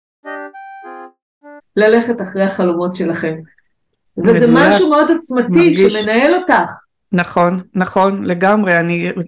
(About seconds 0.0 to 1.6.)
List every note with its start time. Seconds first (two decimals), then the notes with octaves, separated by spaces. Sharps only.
0.25 D4 G4 D#5
0.54 G5
0.84 C4 F4 G#4
1.43 D4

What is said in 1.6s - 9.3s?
ללכת אחרי החלומות שלכם. וזה משהו מאוד עוצמתי מרגיש. שמנהל אותך. נכון, נכון, לגמרי, אני,